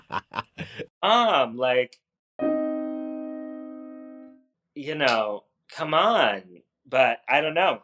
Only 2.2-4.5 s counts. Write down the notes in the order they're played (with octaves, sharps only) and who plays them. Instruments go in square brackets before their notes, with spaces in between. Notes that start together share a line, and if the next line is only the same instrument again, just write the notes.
[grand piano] C4 D#4 D#5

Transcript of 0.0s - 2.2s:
um, like,